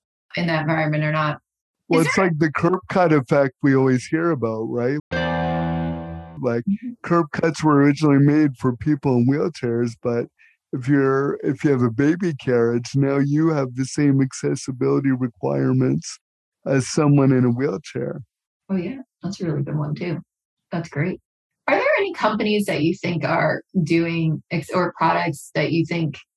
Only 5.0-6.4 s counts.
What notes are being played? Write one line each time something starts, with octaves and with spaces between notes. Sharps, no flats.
E2 C5 D5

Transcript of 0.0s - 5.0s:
in that environment or not. Well, it's like the curb cut effect we always hear about, right?